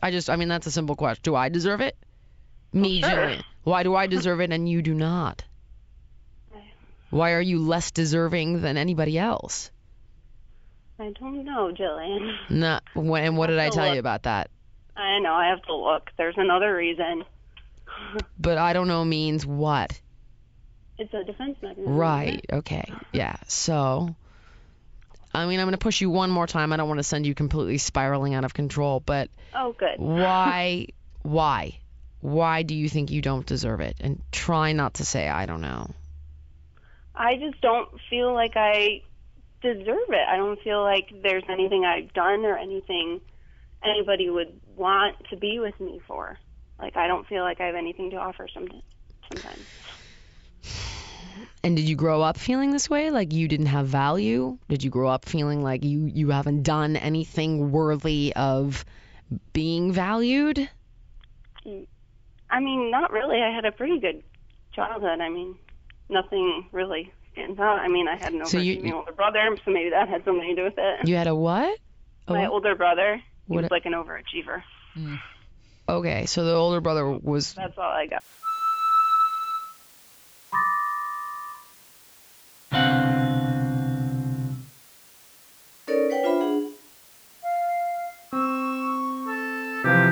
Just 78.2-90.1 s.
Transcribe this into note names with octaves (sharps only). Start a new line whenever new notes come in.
E6
B5 C6 D6 D#6 A6 A#6
C2 B2 D3 C4 F5 F#5
C#4 D#4 A4 A#4 C#5 D5
B4 C#5 F#5 G5
D4 F4 C5 E5 B5
D4 G#4 F#5
F5
C4 C#6 E6
A4
C3 E3 F3 F4 G4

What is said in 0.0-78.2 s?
I just I mean that's a simple question. Do I deserve it? Me, sure. Jillian. Why do I deserve it and you do not? Why are you less deserving than anybody else? I don't know, Jillian. No, when, and what did I tell look. you about that? I know, I have to look. There's another reason. But I don't know means what. It's a defense mechanism. Right. Okay. Yeah. So, I mean, I'm going to push you one more time. I don't want to send you completely spiraling out of control, but Oh, good. why? why? Why do you think you don't deserve it? And try not to say I don't know. I just don't feel like I deserve it. I don't feel like there's anything I've done or anything anybody would want to be with me for. Like I don't feel like I have anything to offer some sometimes. And did you grow up feeling this way? Like you didn't have value? Did you grow up feeling like you you haven't done anything worthy of being valued? I mean, not really. I had a pretty good childhood. I mean, nothing really stands out. I mean, I had an So you- older brother, so maybe that had something to do with it. You had a what? My older brother, he What- was like an overachiever. Mm. Okay, so the older brother was That's all I got.